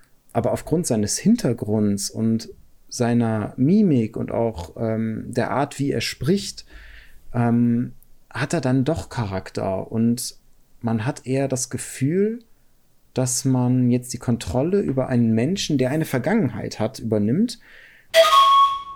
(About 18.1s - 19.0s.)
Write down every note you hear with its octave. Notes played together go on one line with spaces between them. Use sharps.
E5
D#6
C#6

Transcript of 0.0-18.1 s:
Aber aufgrund seines Hintergrunds und seiner Mimik und auch ähm, der Art, wie er spricht, ähm, hat er dann doch Charakter und man hat eher das Gefühl, dass man jetzt die Kontrolle über einen Menschen, der eine Vergangenheit hat, übernimmt